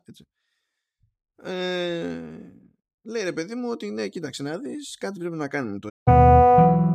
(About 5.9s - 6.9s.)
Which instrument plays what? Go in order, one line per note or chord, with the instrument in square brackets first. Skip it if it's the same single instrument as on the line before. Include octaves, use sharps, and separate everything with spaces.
[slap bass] D#2 B2 [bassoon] B3
[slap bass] E3 F#3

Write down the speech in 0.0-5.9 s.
Έτσι. Ε, λέει ρε παιδί μου ότι ναι, κοίταξε να δεις, κάτι πρέπει να κάνουμε με το